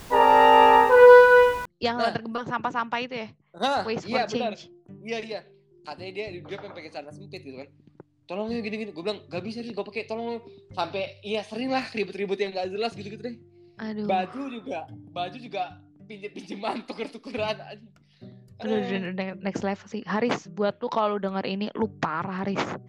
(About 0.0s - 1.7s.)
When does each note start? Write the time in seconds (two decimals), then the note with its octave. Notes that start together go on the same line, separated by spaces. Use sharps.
0.13 C4 G#4 A#4 D5 A5 A#5
0.91 B4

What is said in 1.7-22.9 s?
yang Nah. terkembang sampah-sampah itu ya? Hah, Waste iya for benar change. Iya iya. Katanya dia dia pengen pakai celana sempit gitu kan. Tolong ya gini-gini. Gue bilang gak bisa sih gue pakai. Tolong sampai iya sering lah ribut-ribut yang gak jelas gitu-gitu deh. Aduh. Baju juga, baju juga pinjem-pinjeman tuker-tukeran. Aduh. Aduh, udah, udah next level sih. Haris, buat lu kalau lu denger ini, lu parah Haris.